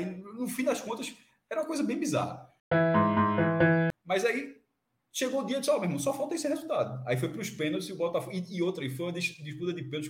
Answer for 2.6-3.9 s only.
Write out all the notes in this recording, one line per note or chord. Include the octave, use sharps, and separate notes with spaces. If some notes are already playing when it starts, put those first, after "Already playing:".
E3 E4
G#2
G#2
E3
E3